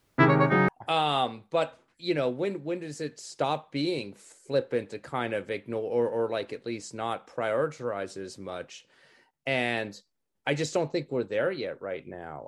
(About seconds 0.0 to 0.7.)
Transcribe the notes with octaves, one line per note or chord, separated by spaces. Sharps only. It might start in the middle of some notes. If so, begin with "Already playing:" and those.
C3 D#3 G#3 E4
C#5
C#5
C#3 F#3 D#4